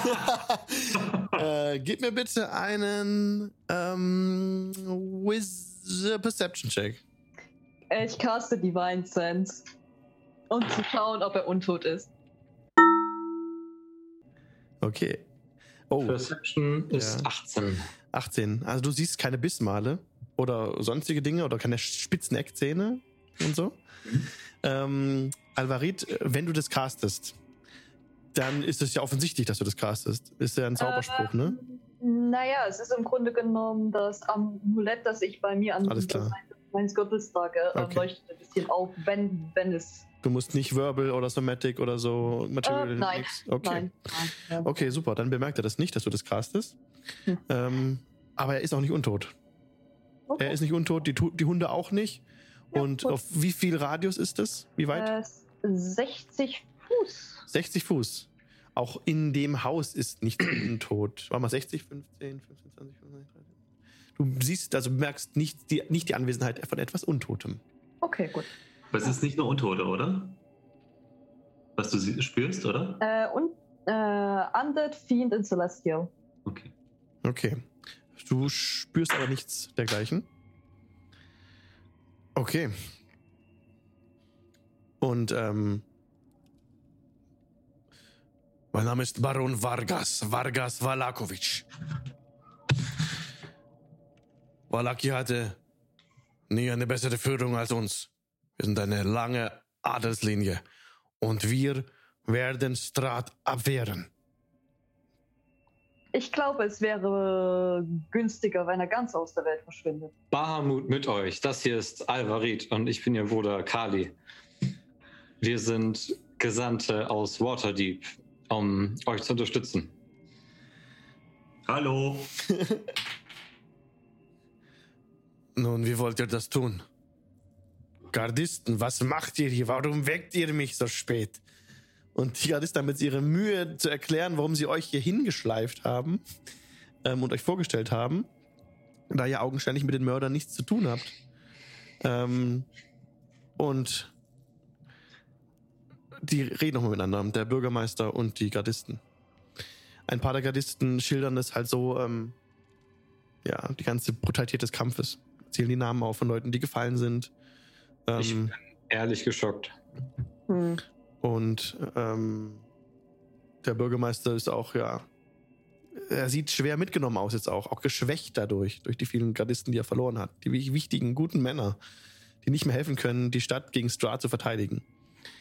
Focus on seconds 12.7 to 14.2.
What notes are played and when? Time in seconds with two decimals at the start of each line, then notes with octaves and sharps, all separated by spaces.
12.77 E4 E6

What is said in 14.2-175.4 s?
Okay. Oh, Perception ist Ja. 18. 18. Also du siehst keine Bissmale oder sonstige Dinge oder keine spitzen Eckzähne und so. Ähm, Alvarit, wenn du das castest, dann ist es ja offensichtlich, dass du das castest. Ist ja ein Zauberspruch, ne? Naja, es ist im Grunde genommen das Amulett, das ich bei mir an Alles klar. meines Gürtels trage, äh, Okay. leuchtet ein bisschen auf, wenn, wenn es. Du musst nicht Verbal oder Somatic oder so Material. Äh, nein. Okay. Nein. nein. Okay, super. Dann bemerkt er das nicht, dass du das castest. Hm. Ähm, aber er ist auch nicht untot. Okay. Er ist nicht untot, die, die Hunde auch nicht. Ja, Und gut. auf wie viel Radius ist das? Wie weit? Äh, 60 Fuß. 60 Fuß. Auch in dem Haus ist nicht untot. War mal 60, 15, 15, 20, 25, 30. Du siehst, also merkst nicht die, nicht die Anwesenheit von etwas Untotem. Okay, gut. Aber es ist nicht nur Untote, oder? Was du sie- spürst, oder? Äh, und äh, Undead, Fiend und Celestial. Okay. Okay. Du spürst aber nichts dergleichen. Okay. Und ähm, mein Name ist Baron Vargas, Vargas Valakovic. Valaki hatte nie eine bessere Führung als uns. Wir sind eine lange Adelslinie und wir werden Strat abwehren. Ich glaube, es wäre günstiger, wenn er ganz aus der Welt verschwindet. Bahamut mit euch. Das hier ist Alvarit und ich bin ihr Bruder Kali. Wir sind Gesandte aus Waterdeep, um euch zu unterstützen. Hallo. Nun, wie wollt ihr das tun? Gardisten, was macht ihr hier? Warum weckt ihr mich so spät? Und die Gardisten haben jetzt ihre Mühe zu erklären, warum sie euch hier hingeschleift haben ähm, und euch vorgestellt haben, da ihr augenscheinlich mit den Mördern nichts zu tun habt. Ähm, und die reden nochmal miteinander, der Bürgermeister und die Gardisten. Ein paar der Gardisten schildern das halt so, ähm, ja, die ganze Brutalität des Kampfes. Zählen die Namen auf von Leuten, die gefallen sind. Ich Ähm, bin ehrlich geschockt. Hm. und ähm, der Bürgermeister ist auch, ja, er sieht schwer mitgenommen aus jetzt auch, auch geschwächt dadurch, durch die vielen Gardisten, die er verloren hat. Die wi- wichtigen, guten Männer, die nicht mehr helfen können, die Stadt gegen Strahd zu verteidigen.